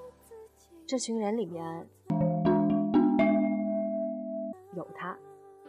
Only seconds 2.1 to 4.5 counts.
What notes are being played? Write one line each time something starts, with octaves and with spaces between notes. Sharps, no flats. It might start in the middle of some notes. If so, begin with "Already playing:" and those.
Already playing: E3 G#3 D4 F5
E3
G#3 D4
G#3
B3 D4
G#3 E5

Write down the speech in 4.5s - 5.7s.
有他，